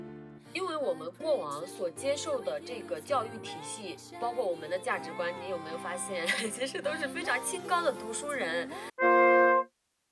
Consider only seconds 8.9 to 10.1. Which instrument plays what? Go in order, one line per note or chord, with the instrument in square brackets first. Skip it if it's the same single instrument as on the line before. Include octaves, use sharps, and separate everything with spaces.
[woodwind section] A#3 F4 C5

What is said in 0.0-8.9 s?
因为我们过往所接受的这个教育体系，包括我们的价值观，你有没有发现，其实都是非常清高的读书人，